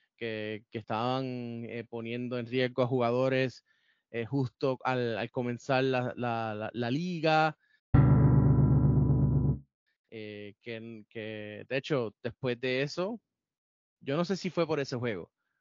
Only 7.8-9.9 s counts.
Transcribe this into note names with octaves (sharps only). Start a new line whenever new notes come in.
C#2 G2 B2 D3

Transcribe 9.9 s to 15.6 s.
que, que de hecho, después de eso, yo no sé si fue por ese juego,